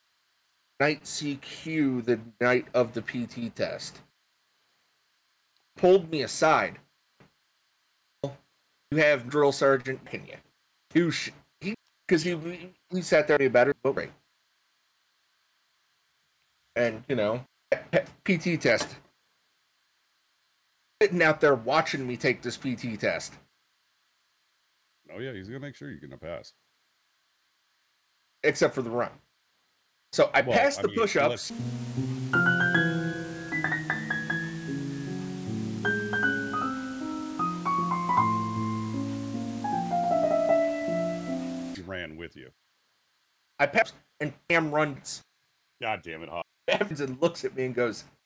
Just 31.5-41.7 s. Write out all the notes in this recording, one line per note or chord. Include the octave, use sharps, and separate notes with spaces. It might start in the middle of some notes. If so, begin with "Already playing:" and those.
Already playing: G#3 A#3
B2
C3
F3 F6
F#6
G6
E3 G#6
E3
D#3 B6
A6
A#6
A3 A6
G#6
E3 G#6
C#3
F#3
A2
G#3 G6
G6
C#4 F#6
D#6
C4 E6
D#4
F3 D#6
C#6
F3
C6
B5
A2 C6
A2
C#4
A#3
G#5
F3 G5
F5
F5
D4 E5
D#5
E5
D4 E5
F3
C4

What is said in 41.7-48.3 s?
He ran with you. I passed, and Cam runs God damn it, Hawk. Evans and looks at me and goes,